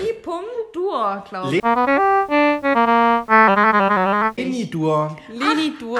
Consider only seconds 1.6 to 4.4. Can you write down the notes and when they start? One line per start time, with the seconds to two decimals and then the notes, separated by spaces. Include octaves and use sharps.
1.64 A#3
1.76 B3
1.87 C#4
1.98 G4
2.31 D4
2.64 C#4
2.75 A#3
2.86 A#3
3.30 A3
3.48 G3
3.56 G#3
3.65 A3
3.73 G#3
3.80 G3
3.89 G#3
3.97 F#3
4.05 G3
4.13 G#3
4.22 A3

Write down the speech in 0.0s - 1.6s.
Leni.dur, glaube ich.